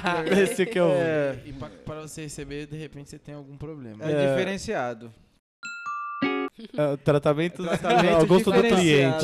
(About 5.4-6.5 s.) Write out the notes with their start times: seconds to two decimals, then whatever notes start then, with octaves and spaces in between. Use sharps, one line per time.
5.63 F6 E7
5.86 D6
6.22 C#4 F#4 G#4